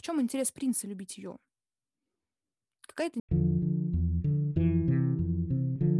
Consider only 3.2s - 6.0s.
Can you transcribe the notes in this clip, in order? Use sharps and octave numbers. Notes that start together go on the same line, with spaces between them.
E2 D3 F3
D3
E2
D3
F2 E3
C3
F2
C3
D3 F3